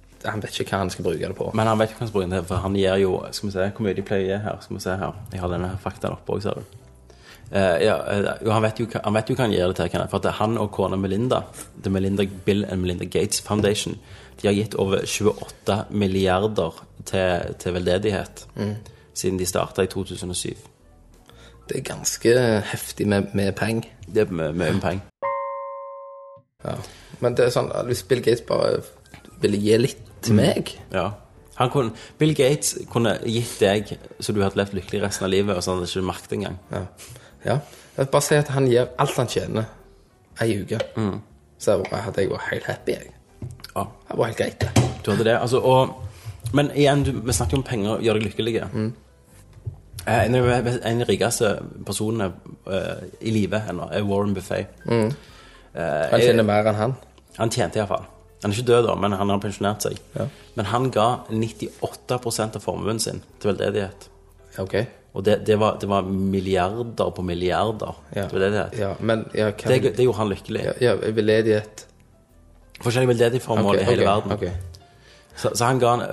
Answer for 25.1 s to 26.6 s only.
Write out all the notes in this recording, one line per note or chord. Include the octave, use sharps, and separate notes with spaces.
C#5 A#5 C6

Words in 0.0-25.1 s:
Han vet ikke hva han skal bruke det på. Men han vet ikke hva han skal bruke det på, for han gir jo Skal vi se hvor mye de pleier å gi her. Skal vi se her. Jeg har denne faktaen oppe òg, ser du. Uh, ja, uh, han, vet jo, han vet jo hva han gir det til, for at han og kona Melinda, The Melinda Bill and Melinda Gates Foundation, de har gitt over 28 milliarder til, til veldedighet siden de starta i 2007. Det er ganske heftig med, med penger. Det er mye penger.